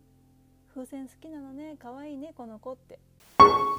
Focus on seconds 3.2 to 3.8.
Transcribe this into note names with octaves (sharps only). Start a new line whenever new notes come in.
C#6